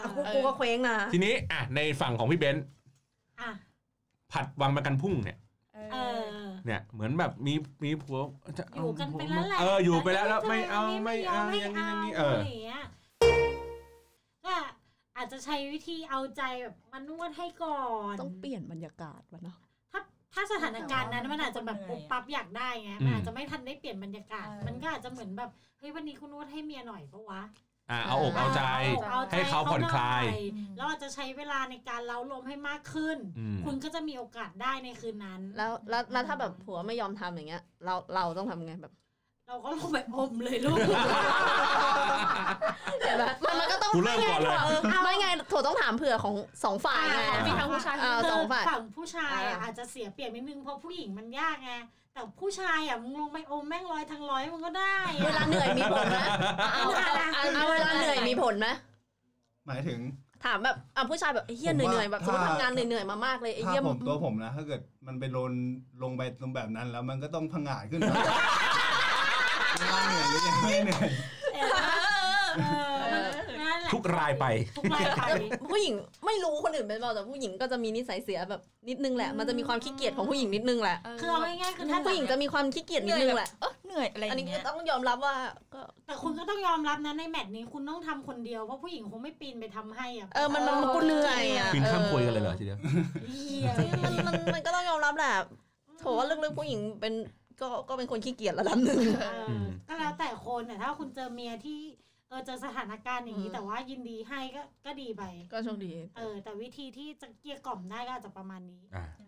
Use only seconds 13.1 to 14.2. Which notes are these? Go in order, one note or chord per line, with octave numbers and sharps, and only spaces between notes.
C#2 A#4